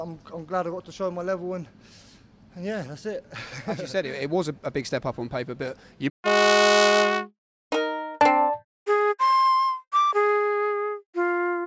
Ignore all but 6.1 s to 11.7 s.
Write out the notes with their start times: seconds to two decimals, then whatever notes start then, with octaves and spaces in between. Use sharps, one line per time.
6.26 G#3 F#4
7.72 D#4 A#4
8.21 C4 D4 D5 A5
8.87 G#4
9.19 C6
9.93 D6
10.14 G#4
11.15 F4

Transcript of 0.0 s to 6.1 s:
I'm, I'm glad I got to show my level and. And yeah, that's it. As you said, it, it was a, a, big step up on paper, but you